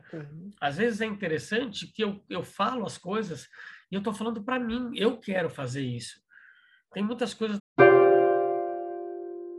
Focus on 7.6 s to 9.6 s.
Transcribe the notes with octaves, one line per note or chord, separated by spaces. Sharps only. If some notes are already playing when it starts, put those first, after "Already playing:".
F4 G4 C5 D5 F5